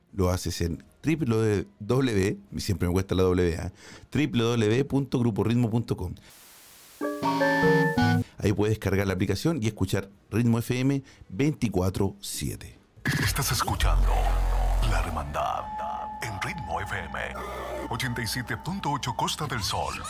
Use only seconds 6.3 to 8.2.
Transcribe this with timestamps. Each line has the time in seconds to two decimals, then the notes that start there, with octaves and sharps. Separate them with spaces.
7.01 D4 G#4 D5
7.23 C#4 G4 E5 A#5 C#6
7.41 C#5 A5
7.62 D#3 F3 A#4
7.97 G#2 E3 B3 F#5 G#5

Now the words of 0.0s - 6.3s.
Lo haces en www, siempre me cuesta la W, ¿ah? www.gruporitmo.com.